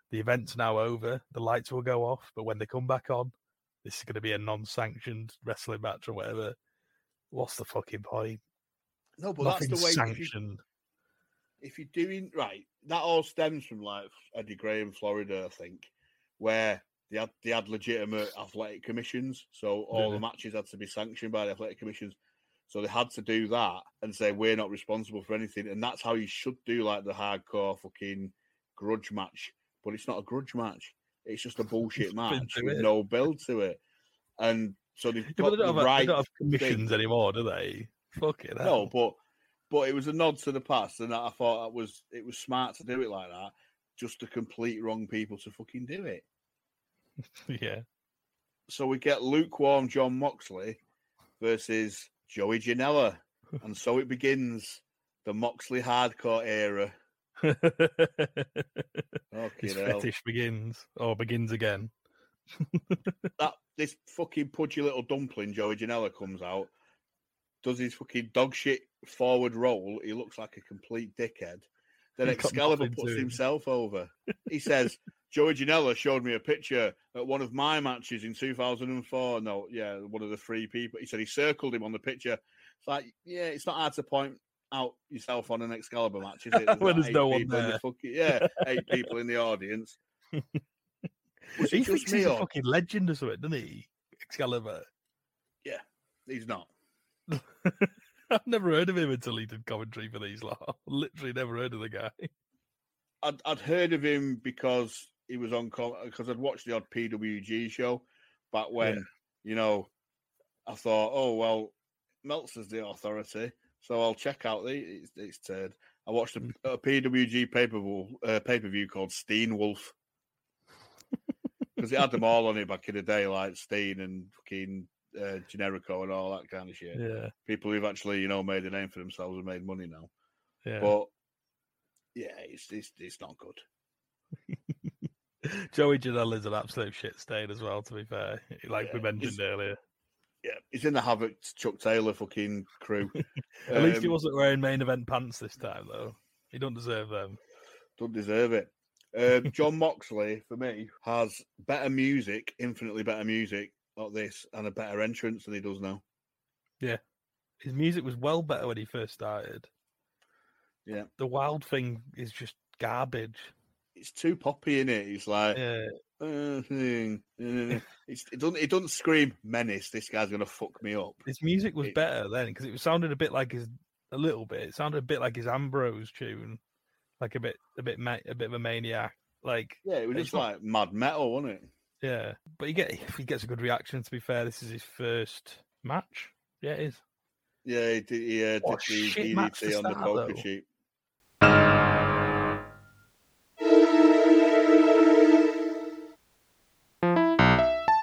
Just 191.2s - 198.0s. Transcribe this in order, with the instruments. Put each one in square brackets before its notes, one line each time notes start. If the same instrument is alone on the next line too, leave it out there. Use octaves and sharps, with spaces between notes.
[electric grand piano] G1 G#2 D#5 F6 E7
[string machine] D#4 E4 A4 A#4 E5
[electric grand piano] F3
E4
B1
E5
A5